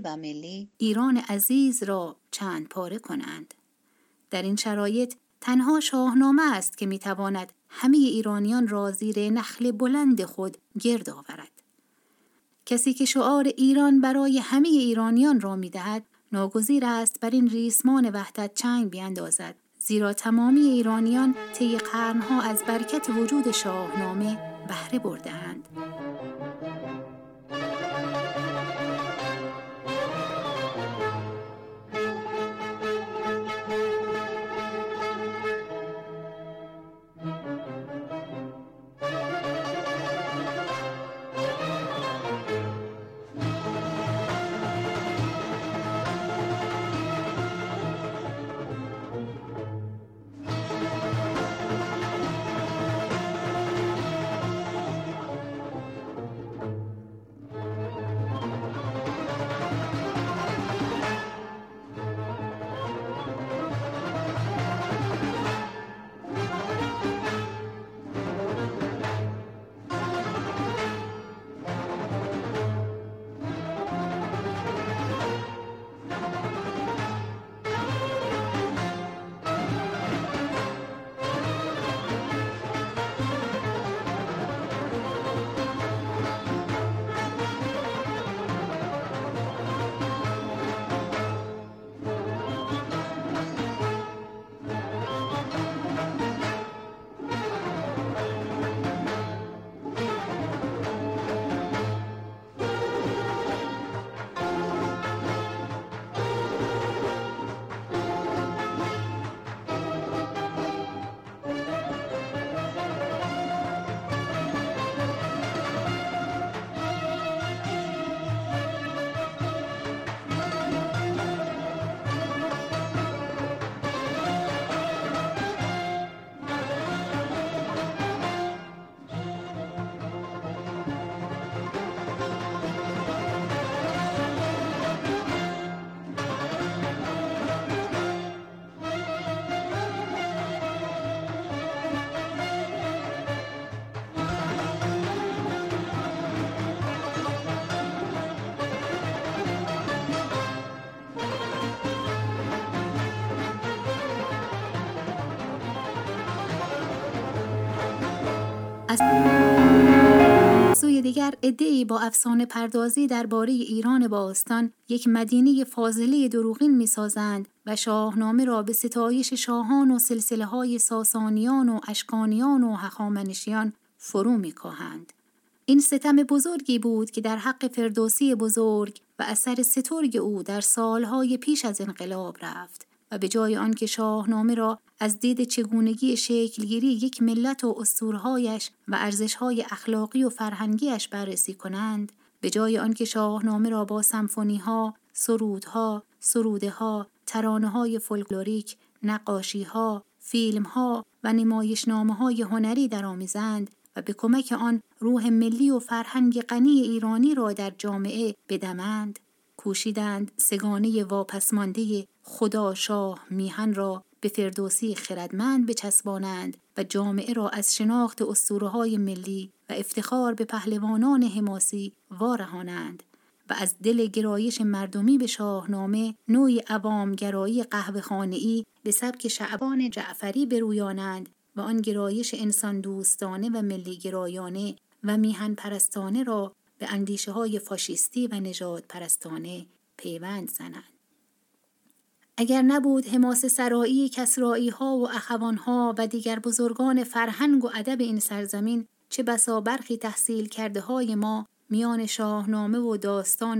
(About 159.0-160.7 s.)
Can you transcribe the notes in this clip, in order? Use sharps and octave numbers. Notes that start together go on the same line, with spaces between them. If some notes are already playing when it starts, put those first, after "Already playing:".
Already playing: F2 F5 G#5
C#3
C#4
G#3
F2
C#3
C#4
G#3
A#2 F5 G#5
F#3
A#2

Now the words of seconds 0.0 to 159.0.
و ملی ایران عزیز را چند پاره کنند. در این شرایط تنها شاهنامه است که می‌تواند همه ایرانیان را زیر نخل بلند خود گرد آورد. کسی که شعار ایران برای همه ایرانیان را می‌دهد ناگزیر است بر این ریسمان وحدت چنگ بیاندازد زیرا تمامی ایرانیان طی قرنها از برکت وجود شاهنامه بهره بردهاند. از